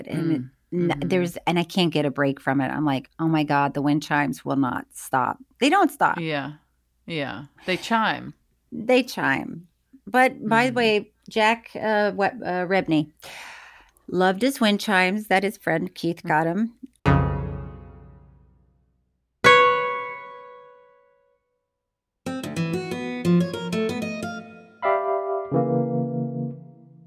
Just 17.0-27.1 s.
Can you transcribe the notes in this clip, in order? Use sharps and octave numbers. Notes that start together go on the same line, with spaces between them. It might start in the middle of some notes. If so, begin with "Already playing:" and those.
B1 F2 C#3
B4 C#5
C4
D2
E3
F#4
B3
F3
C#5
A#4
A3
B3
D#5
F5
G4 D5 E5 F5 B5
C#3 E3 A#3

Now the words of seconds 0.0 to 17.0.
And it, n- Mhm. there's, and I can't get a break from it. I'm like, oh my God, the wind chimes will not stop. They don't stop. Yeah. Yeah. They chime. They chime. But by the way, Jack uh, what, uh, Rebney loved his wind chimes that his friend Keith got him.